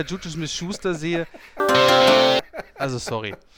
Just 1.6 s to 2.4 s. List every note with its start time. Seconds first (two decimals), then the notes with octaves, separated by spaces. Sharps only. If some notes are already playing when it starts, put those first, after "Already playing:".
Already playing: D4 G4
1.69 C4 F4
1.75 C3
1.88 C4 F4
2.01 C3
2.07 A3 D4